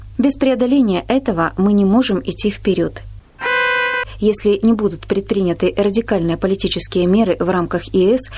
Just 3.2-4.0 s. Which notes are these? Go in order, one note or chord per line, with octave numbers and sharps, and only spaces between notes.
B4 C5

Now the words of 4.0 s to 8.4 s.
Если не будут предприняты радикальные политические меры в рамках ЕС